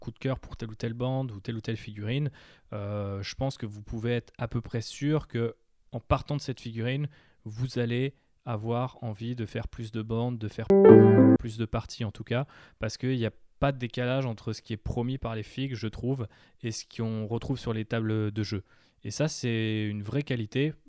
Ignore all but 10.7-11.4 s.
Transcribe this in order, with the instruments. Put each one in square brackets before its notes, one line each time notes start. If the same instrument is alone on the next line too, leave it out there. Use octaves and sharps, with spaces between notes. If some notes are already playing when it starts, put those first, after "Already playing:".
Already playing: [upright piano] G3
A4
A2 G4
C4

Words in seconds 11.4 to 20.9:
plus de parties en tout cas, parce qu'il n'y a pas de décalage entre ce qui est promis par les figues, je trouve, et ce qu'on retrouve sur les tables de jeu. Et ça, c'est une vraie qualité.